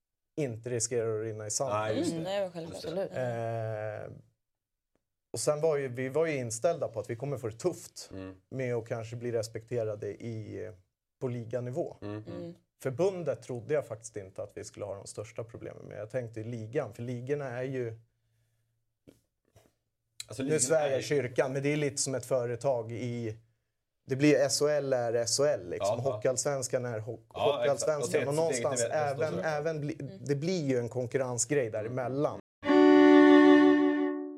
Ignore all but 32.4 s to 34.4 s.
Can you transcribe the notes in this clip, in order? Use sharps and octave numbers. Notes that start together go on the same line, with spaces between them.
D4 F#4